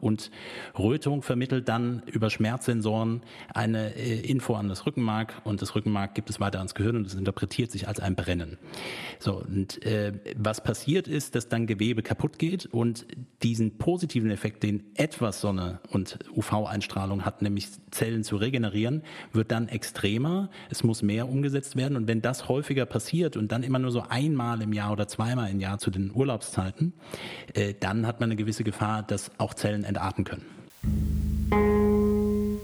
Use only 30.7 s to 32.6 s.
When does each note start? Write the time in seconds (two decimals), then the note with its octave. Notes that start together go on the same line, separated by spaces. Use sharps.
30.83 G#1 D2 G#2
31.52 G#3